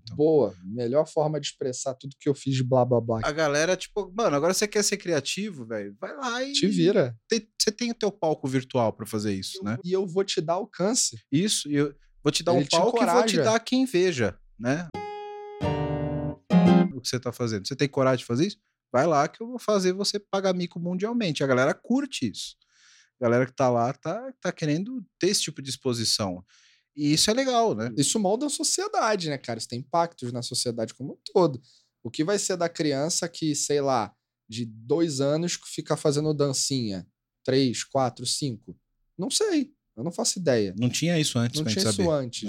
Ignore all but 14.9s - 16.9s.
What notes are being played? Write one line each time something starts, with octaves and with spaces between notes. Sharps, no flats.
G#4
D#2 B2 D3 D5 A#5
F3 F#3 G#3 G#4 D5 D#5
F3 G3 A#3 C4 F4 G#4